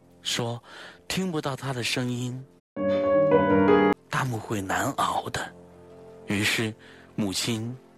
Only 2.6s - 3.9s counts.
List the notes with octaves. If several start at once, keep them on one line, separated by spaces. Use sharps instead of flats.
G2 C#5
G3
C#5
D#3
G2 B4
G2 A#4
G3 G#4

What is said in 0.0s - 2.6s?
说，听不到他的声音，